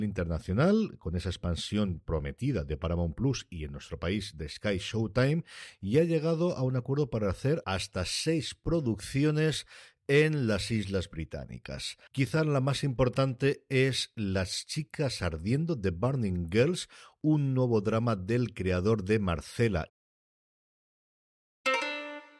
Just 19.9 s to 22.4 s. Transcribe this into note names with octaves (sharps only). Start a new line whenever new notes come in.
C4
A#4
D4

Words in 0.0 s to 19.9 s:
internacional, con esa expansión prometida de Paramount Plus y en nuestro país de Sky Showtime, y ha llegado a un acuerdo para hacer hasta seis producciones en las Islas Británicas. Quizá la más importante es Las chicas ardiendo de Burning Girls, un nuevo drama del creador de Marcela